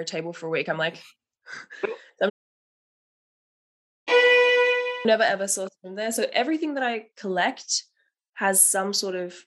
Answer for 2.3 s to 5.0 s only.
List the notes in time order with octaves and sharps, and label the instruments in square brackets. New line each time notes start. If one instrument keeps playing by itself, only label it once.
[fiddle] B4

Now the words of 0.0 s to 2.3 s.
table for a week. I'm like, I've